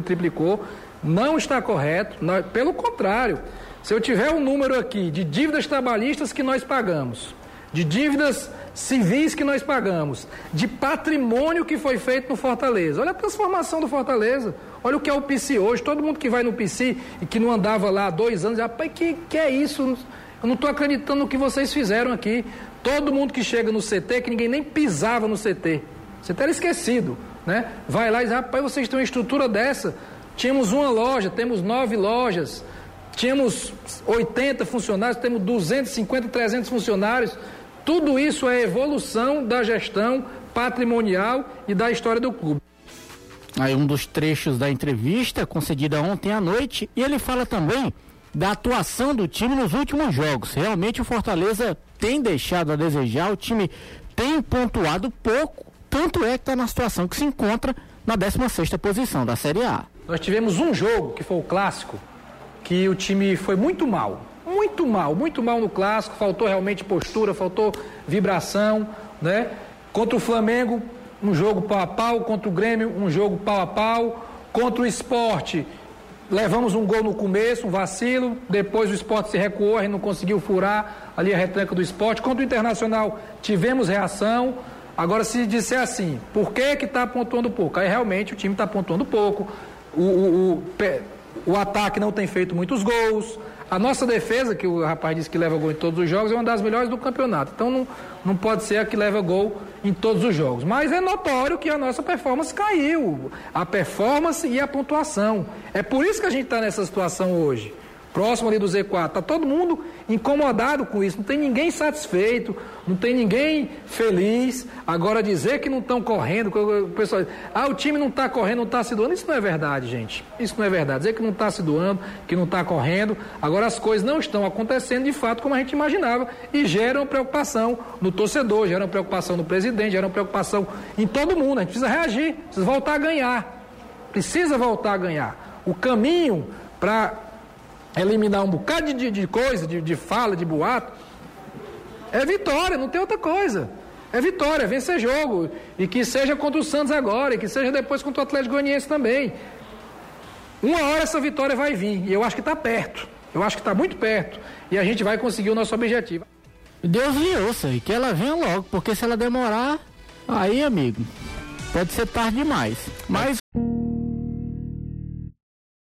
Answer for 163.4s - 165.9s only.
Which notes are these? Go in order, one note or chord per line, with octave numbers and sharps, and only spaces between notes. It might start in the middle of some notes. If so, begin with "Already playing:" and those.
D#1 A#3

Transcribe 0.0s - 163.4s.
triplicou não está correto. Nós- pelo contrário, se eu tiver um número aqui de dívidas trabalhistas que nós pagamos, de dívidas civis que nós pagamos, de patrimônio que foi feito no Fortaleza. Olha a transformação do Fortaleza. Olha o que é o PC hoje. Todo mundo que vai no PC e que não andava lá há dois anos, rapaz, que, que é isso? Eu não estou acreditando no que vocês fizeram aqui. Todo mundo que chega no CT, que ninguém nem pisava no CT. Você era esquecido, né? Vai lá e diz, rapaz, vocês têm uma estrutura dessa. Tínhamos uma loja, temos nove lojas. Tínhamos 80 funcionários, temos 250, 300 funcionários. Tudo isso é evolução da gestão patrimonial e da história do clube. Aí um dos trechos da entrevista concedida ontem à noite e ele fala também da atuação do time nos últimos jogos. Realmente o Fortaleza tem deixado a desejar, o time tem pontuado pouco, tanto é que está na situação que se encontra na 16ª posição da Série A. Nós tivemos um jogo, que foi o clássico, que o time foi muito mal. Muito mal, muito mal no clássico, faltou realmente postura, faltou vibração, né? Contra o Flamengo, um jogo pau a pau, contra o Grêmio, um jogo pau a pau, contra o esporte, levamos um gol no começo, um vacilo, depois o esporte se recuou, gente não conseguiu furar ali a retranca do esporte. Contra o Internacional tivemos reação. Agora, se disser assim, por que que está pontuando pouco? Aí realmente o time está pontuando pouco, o, o, o, o ataque não tem feito muitos gols, a nossa defesa, que o rapaz disse que leva gol em todos os jogos, é uma das melhores do campeonato. Então não, não pode ser a que leva gol em todos os jogos. Mas é notório que a nossa performance caiu. A performance e a pontuação. É por isso que a gente está nessa situação hoje próximo ali do Z4. Está todo mundo incomodado com isso, não tem ninguém satisfeito, não tem ninguém feliz. Agora dizer que não estão correndo, o pessoal ah, o time não está correndo, não está se doando, isso não é verdade, gente. Isso não é verdade. Dizer que não está se doando, que não está correndo, agora as coisas não estão acontecendo de fato como a gente imaginava e geram preocupação no torcedor, geram preocupação no presidente, geram preocupação em todo mundo. A gente precisa reagir, precisa voltar a ganhar. Precisa voltar a ganhar. O caminho para eliminar um bocado de, de coisa, de, de fala, de boato, é vitória, não tem outra coisa. É vitória, vencer jogo. E que seja contra o Santos agora, e que seja depois contra o Atlético Goianiense também. Uma hora essa vitória vai vir, e eu acho que está perto. Eu acho que está muito perto. E a gente vai conseguir o nosso objetivo. Deus lhe ouça, e que ela venha logo, porque se ela demorar, aí, amigo, pode ser tarde demais. Mas